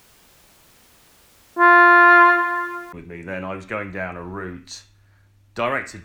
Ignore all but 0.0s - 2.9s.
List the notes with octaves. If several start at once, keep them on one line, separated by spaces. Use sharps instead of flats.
F4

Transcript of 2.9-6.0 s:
with me, then I was going down a route directed